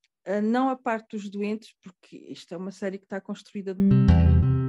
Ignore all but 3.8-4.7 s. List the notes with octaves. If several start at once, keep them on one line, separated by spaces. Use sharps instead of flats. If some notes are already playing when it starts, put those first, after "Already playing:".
Already playing: G3
C3
E2
C3
C3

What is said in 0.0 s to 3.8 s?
uh, não a parte dos doentes, porque isto é uma série que está construída de